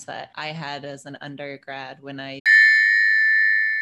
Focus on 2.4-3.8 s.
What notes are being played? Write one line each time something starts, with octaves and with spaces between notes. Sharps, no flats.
A6 A#6 C7 C#7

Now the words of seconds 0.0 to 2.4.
that I had as an undergrad when I